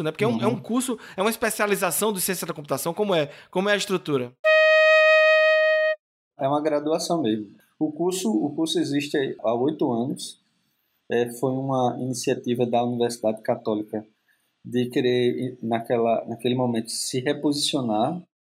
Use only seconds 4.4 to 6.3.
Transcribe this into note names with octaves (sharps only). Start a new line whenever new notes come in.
D#5